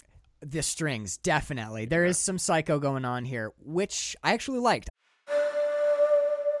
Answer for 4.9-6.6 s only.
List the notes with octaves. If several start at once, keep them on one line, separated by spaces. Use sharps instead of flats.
D5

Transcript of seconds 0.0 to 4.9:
The strings definitely. There is some psycho going on here, which I actually liked.